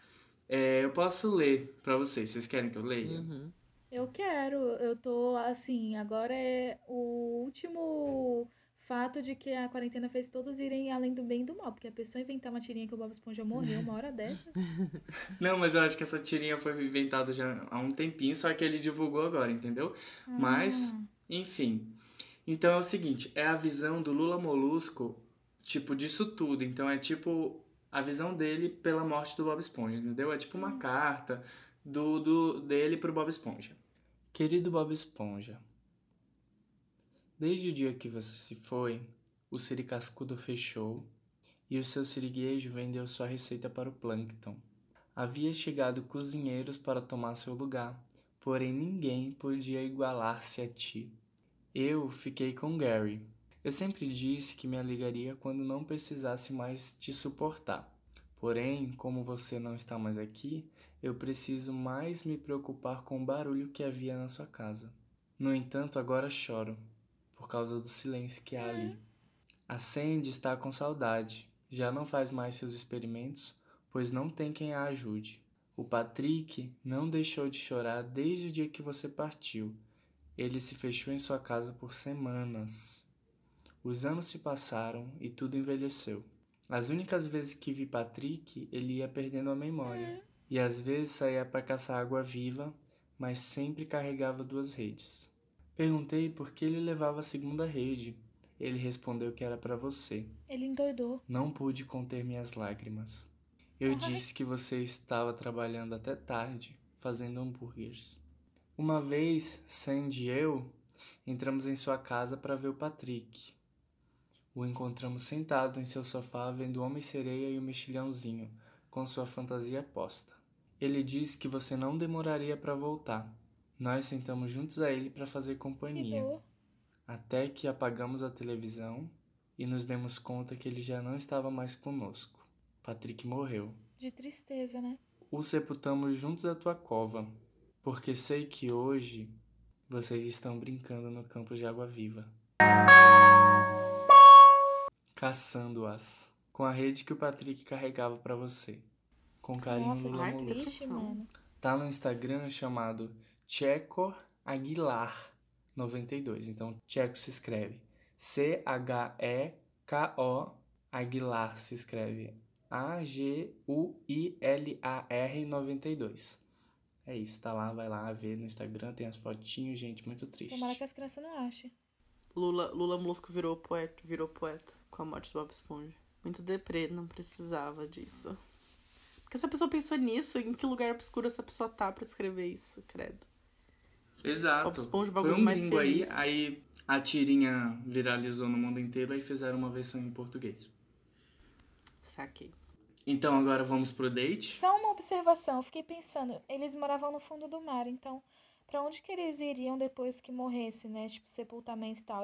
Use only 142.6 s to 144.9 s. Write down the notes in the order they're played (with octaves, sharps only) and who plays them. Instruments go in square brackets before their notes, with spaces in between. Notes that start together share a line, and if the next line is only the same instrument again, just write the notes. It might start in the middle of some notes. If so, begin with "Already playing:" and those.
Already playing: [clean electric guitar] G#2 F#3 D#4
C#5
C#5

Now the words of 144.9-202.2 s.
caçando-as, com a rede que o Patrick carregava para você. Com carinho, Nossa, Lula Molusco. Triste, Emoção. mano. Tá no Instagram chamado Checo Aguilar 92. Então, Checo se escreve C-H-E-K-O Aguilar se escreve A-G-U-I-L-A-R 92. É isso, tá lá, vai lá ver no Instagram, tem as fotinhos, gente, muito triste. Tomara que as crianças não achem. Lula, Lula Molusco virou poeta, virou poeta com a morte do Bob Esponja. Muito deprê, não precisava disso. Porque essa pessoa pensou nisso, em que lugar obscuro essa pessoa tá pra escrever isso, credo. Exato. Esponja, o Foi um mais bingo aí, feliz. aí a tirinha viralizou no mundo inteiro, aí fizeram uma versão em português. Saquei. Então agora vamos pro date? Só uma observação, eu fiquei pensando, eles moravam no fundo do mar, então pra onde que eles iriam depois que morresse, né? Tipo, sepultamento e tal.